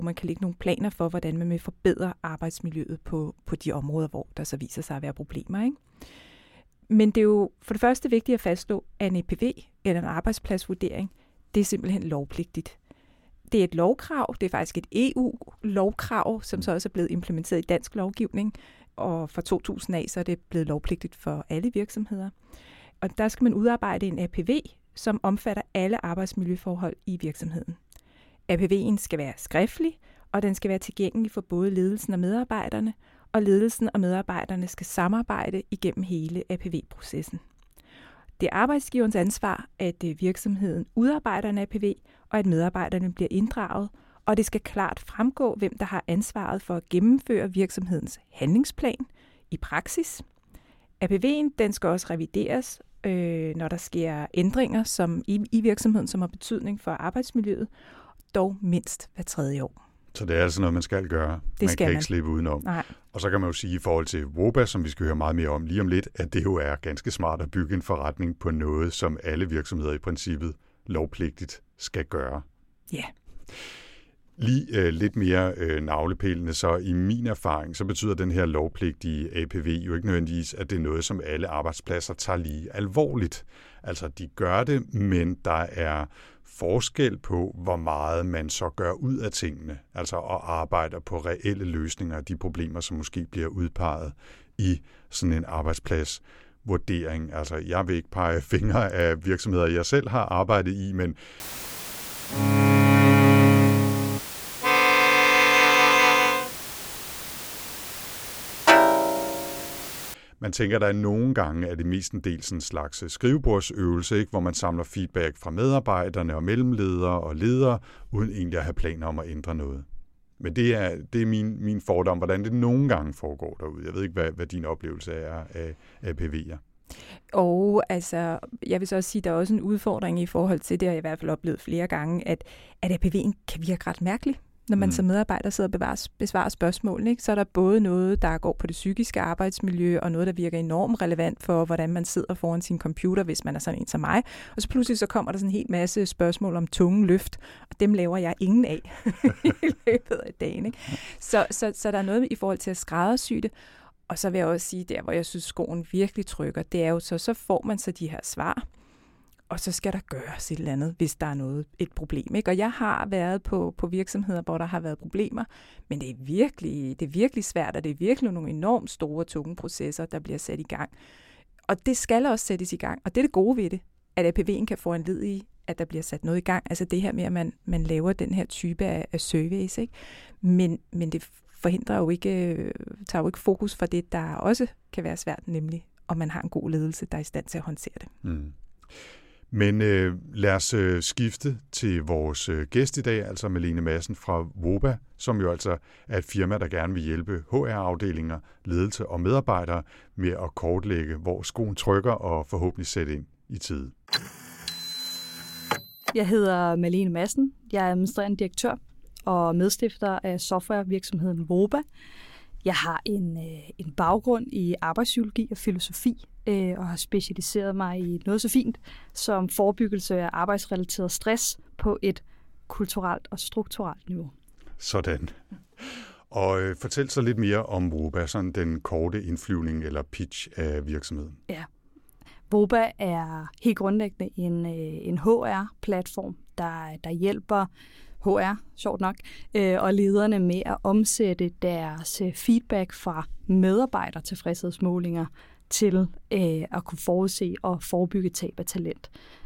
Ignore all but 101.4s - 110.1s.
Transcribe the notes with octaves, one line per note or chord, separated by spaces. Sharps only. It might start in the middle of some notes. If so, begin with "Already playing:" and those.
G#2 C#3
D3 B3 C5
C#3 G3 E4 A#4